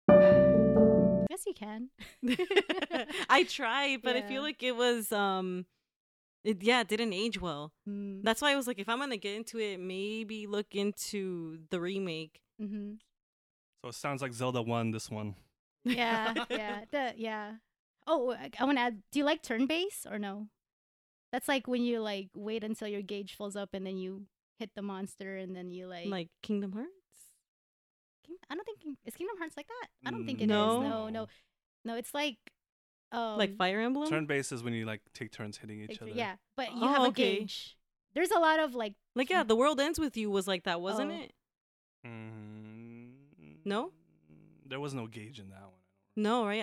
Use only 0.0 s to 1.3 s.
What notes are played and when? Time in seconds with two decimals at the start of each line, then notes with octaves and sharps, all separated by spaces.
0.08 F#3 D5
0.31 C2
0.54 A3
0.76 A3 D5
0.98 F#3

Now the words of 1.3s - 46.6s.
Yes, you can. I tried, but I feel like it was, um, it, yeah, it didn't age well. Mm, That's why I was like, if I'm going to get into it, maybe look into the remake. hmm So it sounds like Zelda won this one. Yeah, yeah, the, yeah. Oh, I, I want to add. Do you like turn base or no? That's like when you like wait until your gauge fills up and then you hit the monster and then you like. Like Kingdom Hearts? King- I don't think King- is Kingdom Hearts like that. I don't think it is. No. No, no, no. It's like. Um, like Fire Emblem? Turn base is when you like take turns hitting each like, other. Yeah, but you Oh, have a okay. gauge. There's a lot of like. Like, yeah, The World Ends With You was like that, wasn't Oh. it? Mm, No? There was no gauge in that one. No, right?